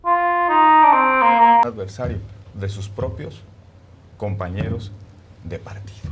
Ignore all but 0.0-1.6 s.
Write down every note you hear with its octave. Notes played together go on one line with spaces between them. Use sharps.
F4
D#4
D4
C4
A#3
A#3